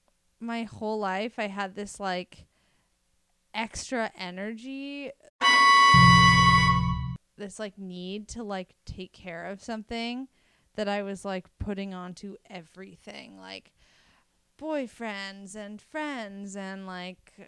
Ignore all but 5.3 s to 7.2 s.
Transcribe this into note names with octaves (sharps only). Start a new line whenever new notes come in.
B5 C#6
D1 C3 F3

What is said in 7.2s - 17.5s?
this like need to like take care of something that I was like putting onto everything, like boyfriends and friends and like